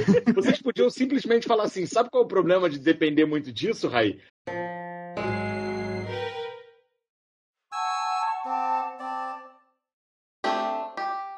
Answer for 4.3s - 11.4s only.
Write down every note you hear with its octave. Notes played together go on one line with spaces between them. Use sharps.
F3
G#1 F#3 G#3 C7
A#4 B4 G5
F#5 G#5 A5 C#6 E6
C4 F#5 A5 D6
C4 D5 A5
A3 C4 D4 G4
G4